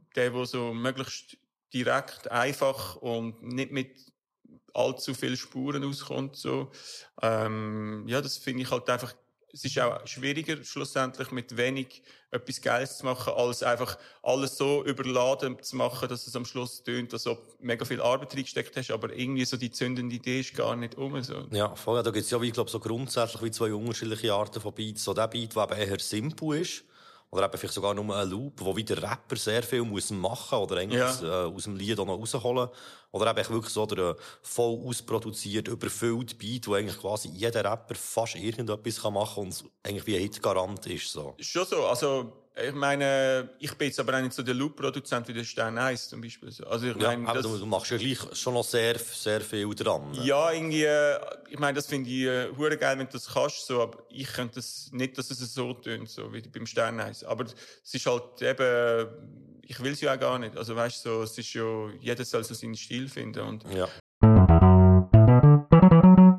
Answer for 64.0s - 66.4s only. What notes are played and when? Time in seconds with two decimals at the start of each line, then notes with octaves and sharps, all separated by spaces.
64.23 A2
64.36 F#2
64.49 E2
64.61 F#2
65.14 A2
65.27 B2
65.43 D3
65.72 E3
65.82 F#3
65.91 E3
66.03 F#3
66.17 F#3